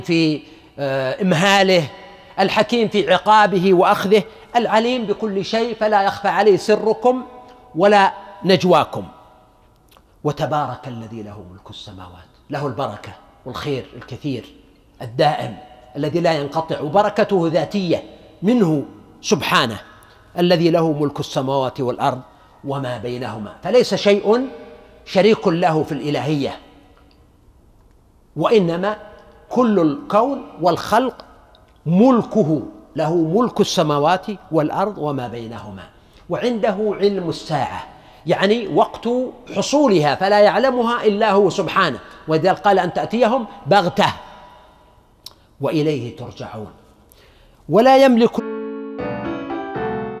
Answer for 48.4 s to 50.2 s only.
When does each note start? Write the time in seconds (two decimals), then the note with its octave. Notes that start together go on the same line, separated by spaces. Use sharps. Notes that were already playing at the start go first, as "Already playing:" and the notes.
Already playing: A3 C#4
48.99 C#2 B2 F#3 B3 D4
49.24 C#4 E4
49.50 E4 G4
49.75 C#2 B2 F#3 F#4 A4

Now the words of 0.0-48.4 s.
في آه، إمهاله الحكيم في عقابه وأخذه. العليم بكل شيء فلا يخفى عليه سركم ولا نجواكم. وتبارك الذي له ملك السماوات له البركة والخير الكثير الدائم الذي لا ينقطع وبركته ذاتية منه سبحانه. الذي له ملك السماوات والأرض وما بينهما. فليس شيء شريك له في الإلهية وإنما كل الكون والخلق ملكه له ملك السماوات والأرض وما بينهما. وعنده علم الساعة يعني وقت حصولها فلا يعلمها إلا هو سبحانه. ولذلك قال أن تأتيهم بغتة وإليه ترجعون. ولا يملك